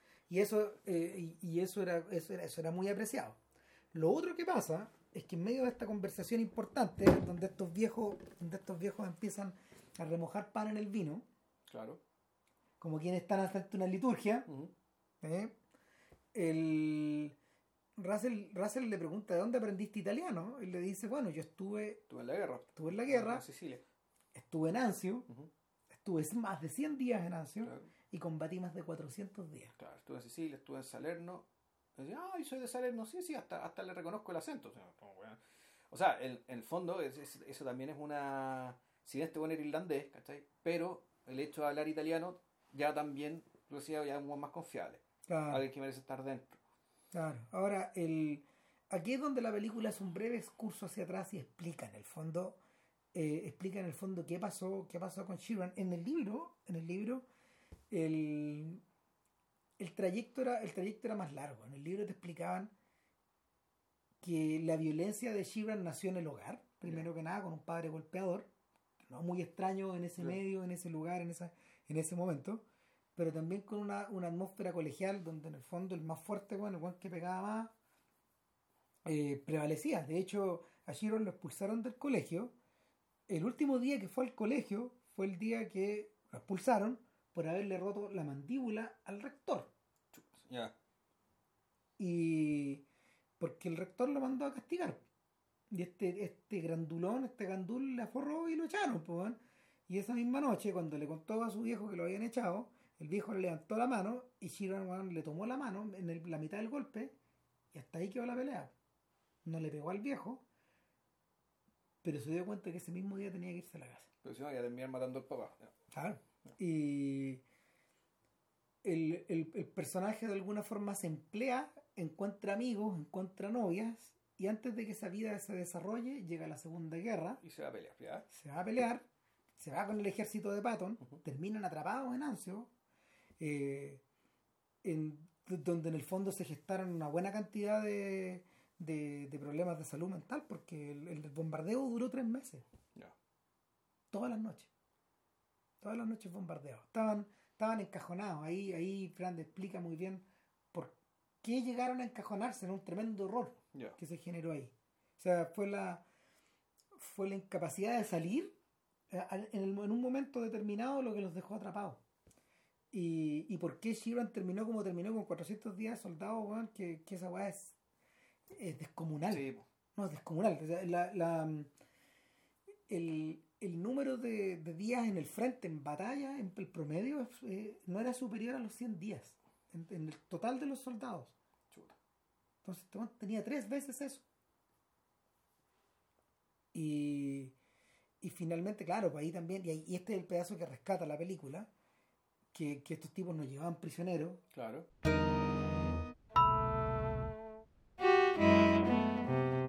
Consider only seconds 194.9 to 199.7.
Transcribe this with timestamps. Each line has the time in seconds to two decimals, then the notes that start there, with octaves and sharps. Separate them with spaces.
195.05 E2 D3 G3 B3 D#4 A#4 D#5
196.36 F1 C2 B2 A3 B5 E6
198.00 F#4 G4
198.39 F#2 G#3 E4
198.86 A3 B3
199.25 C3